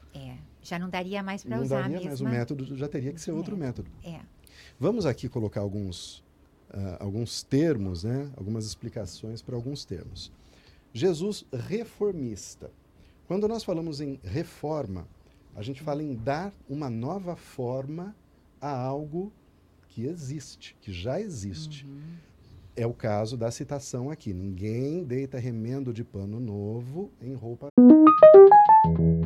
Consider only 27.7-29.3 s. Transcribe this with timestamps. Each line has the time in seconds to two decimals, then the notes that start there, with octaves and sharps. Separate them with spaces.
27.78 B3
27.90 D#4
28.07 D#6
28.23 D#5
28.34 G4
28.51 G#5
28.69 A5
28.84 E2
28.98 E2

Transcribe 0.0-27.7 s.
É, é. Já não daria mais para Não usar daria a mais, o método já teria que ser outro método. É. Vamos aqui colocar alguns, ah, alguns termos, né? algumas explicações para alguns termos. Jesus reformista. Quando nós falamos em reforma, a gente fala em dar uma nova forma a algo que existe, que já existe. Uhum. É o caso da citação aqui: ninguém deita remendo de pano novo em roupa